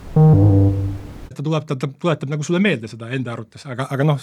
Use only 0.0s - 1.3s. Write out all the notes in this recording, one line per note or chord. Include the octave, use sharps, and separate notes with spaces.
D#3
G2
G#2
G2